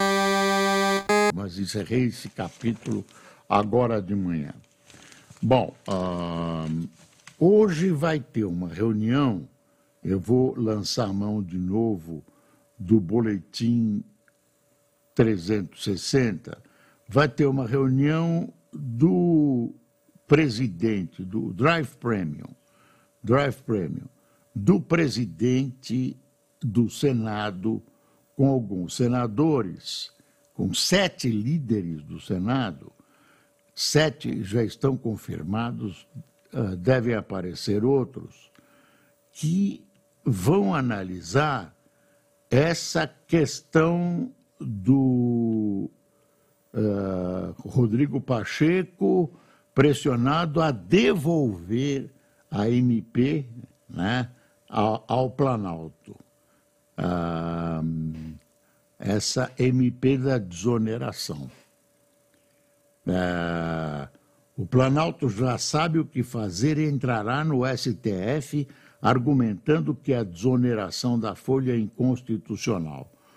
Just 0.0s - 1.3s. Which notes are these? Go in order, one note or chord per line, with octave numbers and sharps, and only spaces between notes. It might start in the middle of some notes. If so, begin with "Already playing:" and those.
Already playing: G3 G4
G#3 G#4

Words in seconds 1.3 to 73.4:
mas encerrei esse capítulo agora de manhã. Bom, uh, hoje vai ter uma reunião, eu vou lançar a mão de novo do boletim 360, vai ter uma reunião do presidente do Drive Premium, Drive Premium, do presidente do Senado com alguns senadores, com sete líderes do Senado, sete já estão confirmados, devem aparecer outros, que vão analisar essa questão do uh, Rodrigo Pacheco pressionado a devolver a MP né, ao, ao Planalto ah, essa MP da desoneração. Ah, o Planalto já sabe o que fazer e entrará no STF argumentando que a desoneração da Folha é inconstitucional.